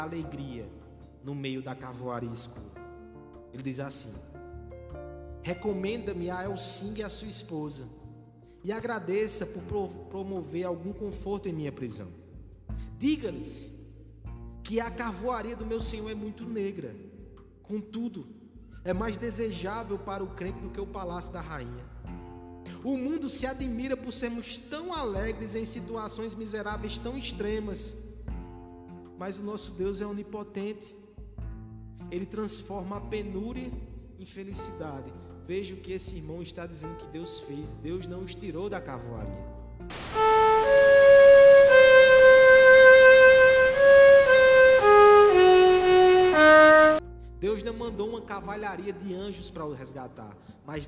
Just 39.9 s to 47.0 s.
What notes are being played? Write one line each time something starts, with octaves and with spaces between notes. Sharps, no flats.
A4
C#5
C5
C5
C#5
C5
G#4
F#4
F#4
D#4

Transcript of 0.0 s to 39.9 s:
alegria no meio da cavoaria escura. Ele diz assim: Recomenda-me a Elsing e a sua esposa, e agradeça por promover algum conforto em minha prisão. Diga-lhes que a carvoaria do meu Senhor é muito negra, contudo, é mais desejável para o crente do que o palácio da rainha. O mundo se admira por sermos tão alegres em situações miseráveis tão extremas, mas o nosso Deus é onipotente ele transforma a penúria em felicidade. Veja o que esse irmão está dizendo que Deus fez. Deus não os tirou da cavalaria.